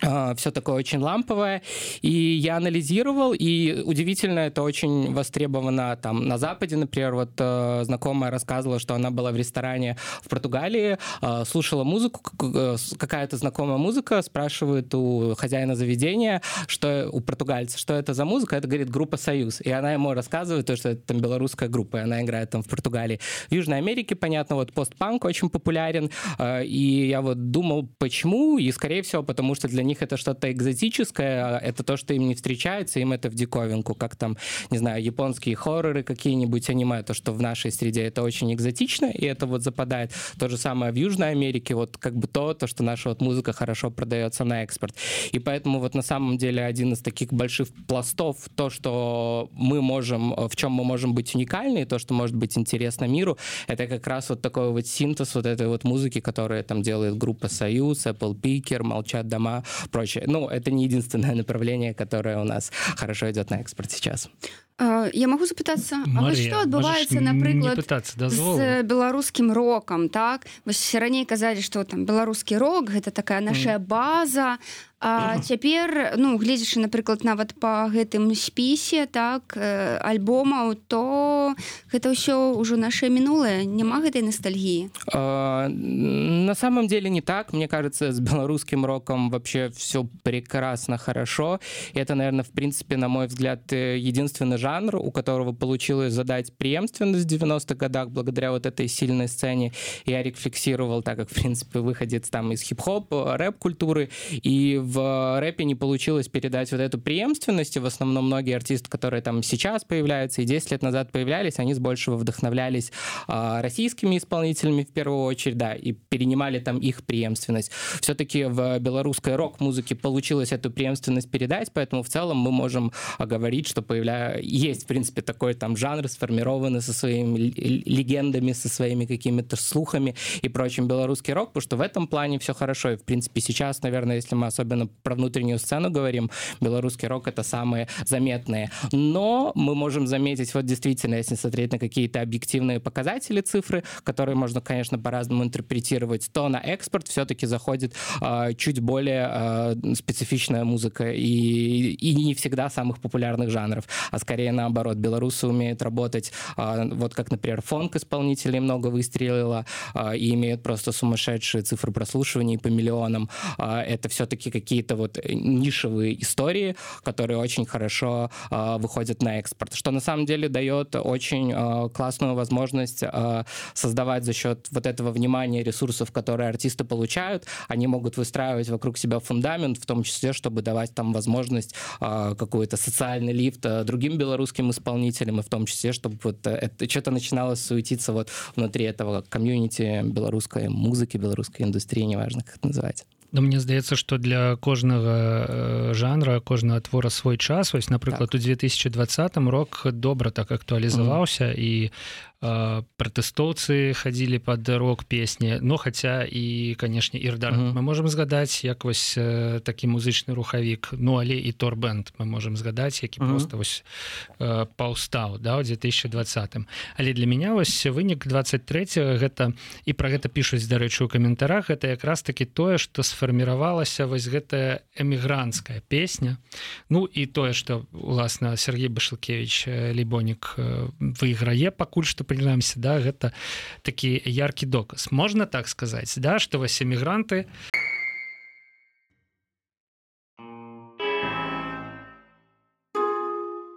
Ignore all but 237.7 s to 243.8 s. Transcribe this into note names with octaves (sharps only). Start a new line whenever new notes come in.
C7 C#7
A#2
G3 C#4 E4 G#4
A1 C4
F4 G#4